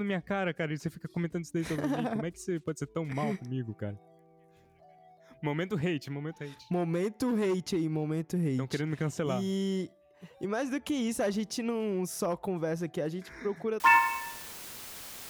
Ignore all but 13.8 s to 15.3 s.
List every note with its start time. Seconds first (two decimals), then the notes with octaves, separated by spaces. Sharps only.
13.84 A#5 C6 F6 A6 C#7 E7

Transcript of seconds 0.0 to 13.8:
minha cara, cara, e você fica comentando isso daí sobre mim. Como é que você pode ser tão mal comigo, cara? Momento hate, momento hate. Momento hate aí, momento hate. Estão querendo me cancelar. E e mais do que isso, a gente não só conversa aqui, a gente procura